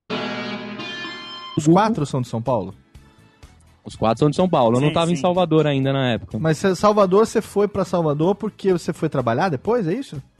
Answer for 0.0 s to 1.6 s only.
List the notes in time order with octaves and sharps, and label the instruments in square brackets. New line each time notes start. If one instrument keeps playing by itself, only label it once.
[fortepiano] A1 B2 [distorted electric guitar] G#3
[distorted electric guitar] F4
C6